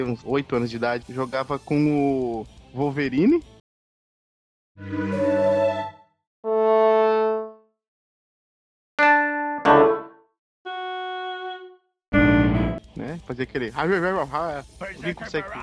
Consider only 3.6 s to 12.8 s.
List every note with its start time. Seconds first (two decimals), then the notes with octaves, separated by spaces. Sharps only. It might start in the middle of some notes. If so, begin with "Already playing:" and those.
4.75 G2 D#3 B4
5.13 C#5 E5 A5
6.45 A3
8.99 D4 A5
9.65 C#2 D3 A3 E4
10.66 F#4
12.14 A#1 G#2 D4
12.54 E4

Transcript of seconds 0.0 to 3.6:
Uns 8 anos de idade. Eu jogava com o Wolverine,